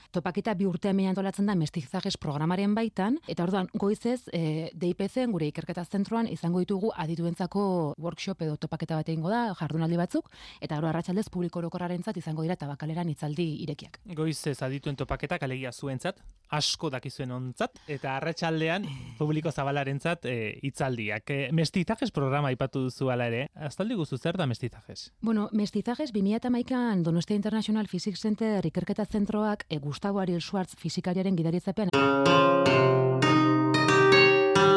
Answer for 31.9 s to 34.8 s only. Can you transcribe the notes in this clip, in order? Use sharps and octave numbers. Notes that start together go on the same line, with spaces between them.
C#3
F3
C3
D#4
D#5
G4
C#5
G3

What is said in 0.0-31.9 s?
Topaketa bi urtean mehan antolatzen da mestizajes programaren baitan, eta orduan goizez e, DIPC gure ikerketa zentroan izango ditugu adituentzako workshop edo topaketa bat egingo da, jardunaldi batzuk, eta gero arratsaldez publiko orokorrarentzat izango dira tabakaleran itzaldi irekiak. Goizez adituen topaketak alegia zuentzat, asko dakizuen ontzat, eta arratsaldean publiko zabalarentzat e, itzaldiak. E, mestizajes programa ipatu duzu ala ere, aztaldi guzu zer da mestizajes? Bueno, mestizajes 2008an Donostia International Physics Center ikerketa zentroak e, Gustavo Ariel Schwartz fizikariaren gidaritzapean